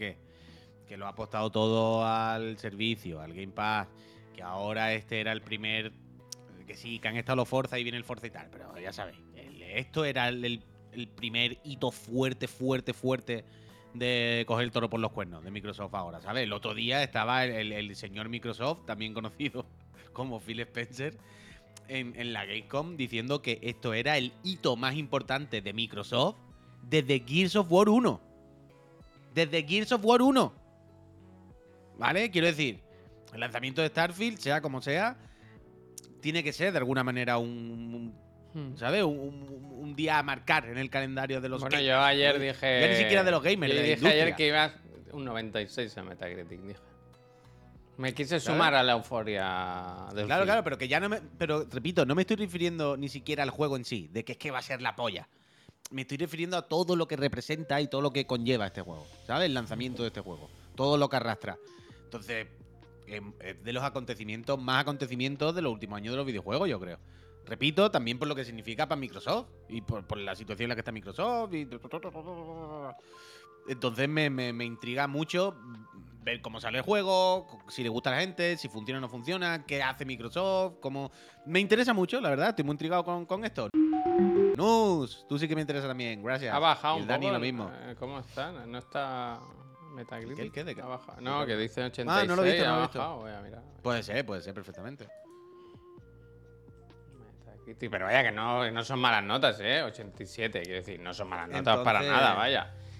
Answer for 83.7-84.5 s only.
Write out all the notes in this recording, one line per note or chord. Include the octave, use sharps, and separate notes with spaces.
D#4
F#5
F4
G3
G4